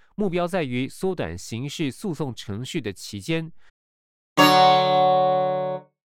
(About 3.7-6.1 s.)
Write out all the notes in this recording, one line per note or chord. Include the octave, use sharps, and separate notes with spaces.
D3 F#3 C#5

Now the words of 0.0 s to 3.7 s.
目标在于缩短刑事诉讼程序的期间，